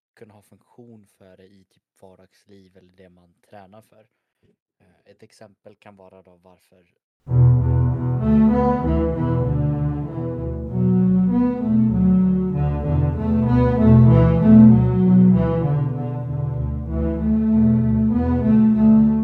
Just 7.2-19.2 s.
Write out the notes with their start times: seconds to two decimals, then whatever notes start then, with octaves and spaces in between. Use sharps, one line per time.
7.28 E2 B2
7.59 E2 B2
7.90 E2 B2
8.21 D2 A3
8.52 D2 B3
8.83 D2 E3
9.14 E2 B2 E3
9.45 D2 D3
9.77 D2
10.07 E2 B2 E3
10.38 D2
10.69 E2 B2 F#3
11.00 D2
11.31 D2 B3
11.62 E2 B2 A3
11.93 D2 F#3
12.24 D2
12.55 D2 D3
12.86 E2 B2 D3
13.17 E2 B2 A3
13.48 D2 B3
13.80 E2 B2 A3
14.10 D2 E3
14.41 E2 B2 A3
14.72 D2 F#3
15.02 E2 B2
15.34 D2 E3
15.64 E2 B2 D3
15.95 E2 B2 D3
16.26 E2 B2 D3
16.57 D2
16.88 D2 E3
17.19 D2 A3
17.50 E2 B2
17.82 D2
18.13 E2 B2 B3
18.44 D2 A3
18.74 D2 A3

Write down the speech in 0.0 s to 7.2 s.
kunna ha funktion för det i typ vardagsliv eller det man tränar för. Eh, ett exempel kan vara då varför,